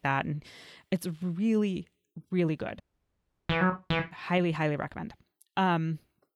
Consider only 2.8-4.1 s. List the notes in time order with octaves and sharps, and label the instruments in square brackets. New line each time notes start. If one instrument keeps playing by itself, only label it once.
[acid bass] E3
F#3
E3